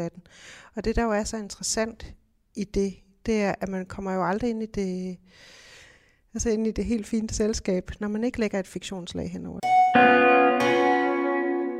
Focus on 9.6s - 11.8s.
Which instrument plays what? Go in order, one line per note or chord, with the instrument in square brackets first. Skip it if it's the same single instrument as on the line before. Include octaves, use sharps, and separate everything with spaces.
[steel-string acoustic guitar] F#5
[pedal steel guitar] B3 C#4 F4
[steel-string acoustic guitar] B3 F4 F#4 [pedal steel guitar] C#4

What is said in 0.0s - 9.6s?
af den. Og det, der jo er så interessant i det, det er, at man kommer jo aldrig ind i det, altså ind i det helt fine selskab, når man ikke lægger et fiktionslag hen over